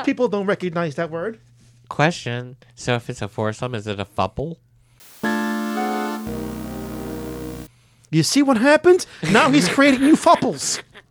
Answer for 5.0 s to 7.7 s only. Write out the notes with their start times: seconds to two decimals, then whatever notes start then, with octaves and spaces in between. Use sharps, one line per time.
5.23 A3 D4 F4 A4 G#6 A6
5.75 C4 G#4 F#5
6.26 B1 C3 D#3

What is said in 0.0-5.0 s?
people don't recognize that word. Question. So if it's a foursome, is it a fouple?